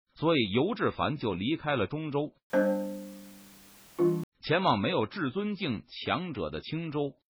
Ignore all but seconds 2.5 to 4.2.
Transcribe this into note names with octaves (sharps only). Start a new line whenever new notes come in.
G3 B3 D4 C5
E3 G3 B3 D4 F4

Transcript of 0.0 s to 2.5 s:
所以尤志凡就离开了中州，